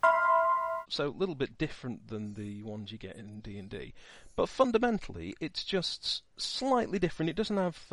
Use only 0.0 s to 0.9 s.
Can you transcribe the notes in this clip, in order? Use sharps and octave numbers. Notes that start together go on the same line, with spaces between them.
E5 B5 C6 F6